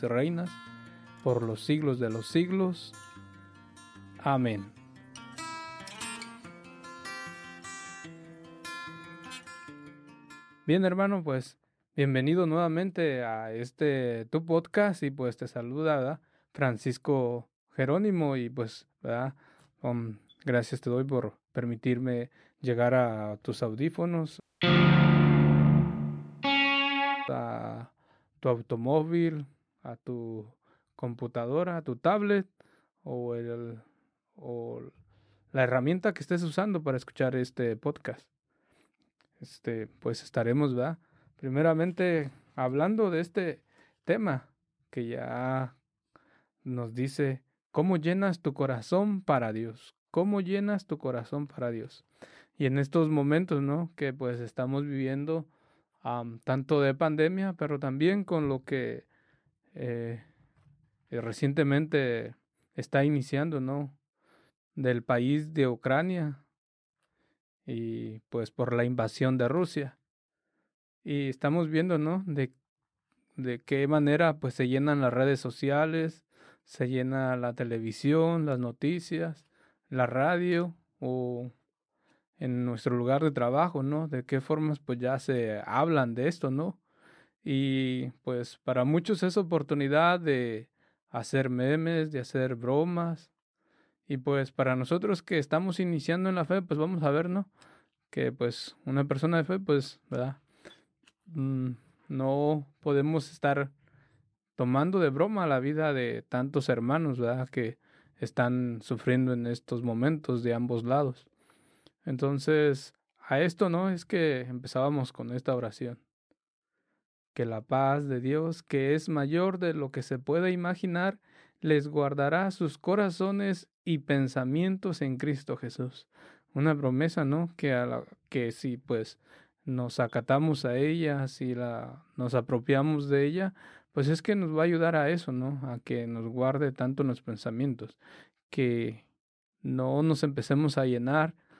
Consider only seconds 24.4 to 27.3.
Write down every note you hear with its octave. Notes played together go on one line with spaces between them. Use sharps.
D2 F3
C#4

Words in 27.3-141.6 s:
a tu automóvil, a tu computadora, a tu tablet o, el, o la herramienta que estés usando para escuchar este podcast. Este, pues estaremos, ¿verdad? Primeramente hablando de este tema que ya nos dice, ¿cómo llenas tu corazón para Dios? ¿Cómo llenas tu corazón para Dios? Y en estos momentos, ¿no? Que pues estamos viviendo tanto de pandemia, pero también con lo que eh, eh, recientemente está iniciando, ¿no? Del país de Ucrania y pues por la invasión de Rusia. Y estamos viendo, ¿no? De, de qué manera pues se llenan las redes sociales, se llena la televisión, las noticias, la radio o en nuestro lugar de trabajo, ¿no? De qué formas pues ya se hablan de esto, ¿no? Y pues para muchos es oportunidad de hacer memes, de hacer bromas. Y pues para nosotros que estamos iniciando en la fe, pues vamos a ver, ¿no? Que pues una persona de fe, pues, ¿verdad? Mm, no podemos estar tomando de broma la vida de tantos hermanos, ¿verdad? Que están sufriendo en estos momentos de ambos lados. Entonces, a esto, ¿no? Es que empezábamos con esta oración. Que la paz de Dios, que es mayor de lo que se puede imaginar, les guardará sus corazones y pensamientos en Cristo Jesús. Una promesa, ¿no? Que, a la, que si pues nos acatamos a ella, si la, nos apropiamos de ella, pues es que nos va a ayudar a eso, ¿no? A que nos guarde tanto los pensamientos, que no nos empecemos a llenar